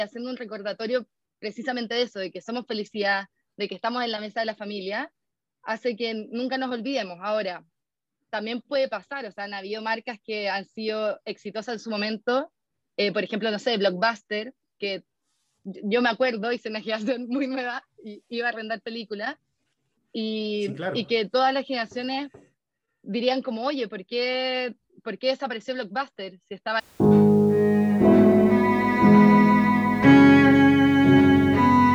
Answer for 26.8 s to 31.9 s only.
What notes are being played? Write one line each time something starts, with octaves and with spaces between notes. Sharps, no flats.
G#2 D#3 G#3
G#3
A1 G#2 F#3 A3 B3 E4
B3
G#1 G#2 E3 G#3
F#2 C#3 E3 G#3 C#4
C#4
G#1 F#2 C#3
B3